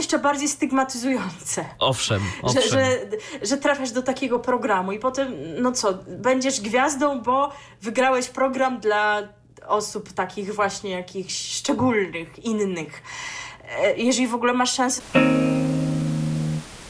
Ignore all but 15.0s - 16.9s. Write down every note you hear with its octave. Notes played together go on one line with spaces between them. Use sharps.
D#2 A#3 C4 C#4 D#4 A#4